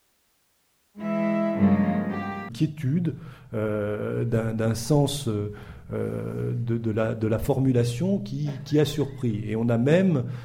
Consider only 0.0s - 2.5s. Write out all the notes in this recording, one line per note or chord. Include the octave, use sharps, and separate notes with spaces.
E3 G#3 E4 E5
G2 C#3 F3 G#3 A#3
A#3 G4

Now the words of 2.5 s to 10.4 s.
quiétude, d'un sens de, de, la, formulation qui, a surpris. Et on a même,